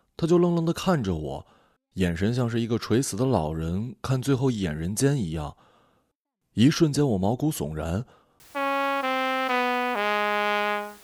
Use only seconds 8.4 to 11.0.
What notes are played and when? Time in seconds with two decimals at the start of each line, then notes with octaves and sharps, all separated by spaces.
8.55 C#4
9.03 C4
9.49 B3
9.96 G#3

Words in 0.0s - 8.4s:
她就愣愣的看着我，眼神像是一个垂死的老人看最后一眼人间一样。一瞬间，我毛骨悚然，